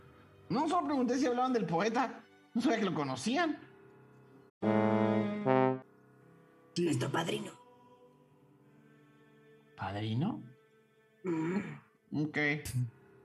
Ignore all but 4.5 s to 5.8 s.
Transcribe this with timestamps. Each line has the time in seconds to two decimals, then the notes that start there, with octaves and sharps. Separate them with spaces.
4.64 A2 G#3
5.46 C3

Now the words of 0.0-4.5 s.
No solo pregunté si hablaban del poeta. No sabía que lo conocían.